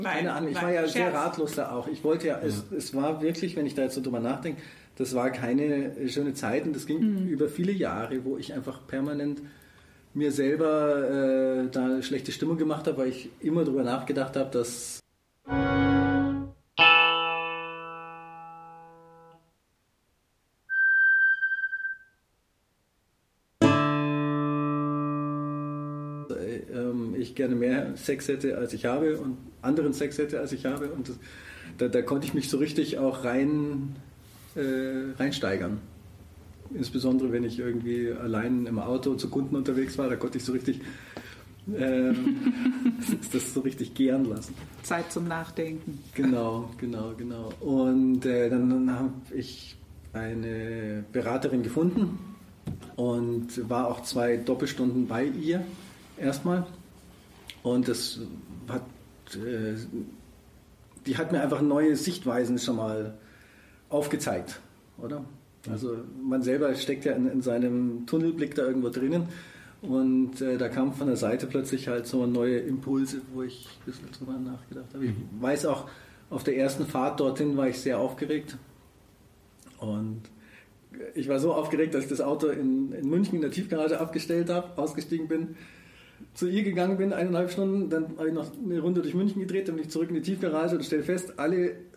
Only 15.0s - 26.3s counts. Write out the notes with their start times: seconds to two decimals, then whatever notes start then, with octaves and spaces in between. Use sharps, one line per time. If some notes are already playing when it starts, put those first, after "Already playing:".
15.49 G1 C2 C#4 A#4 B4 F#5
16.79 E3 A4
20.70 G6
23.62 D3 E4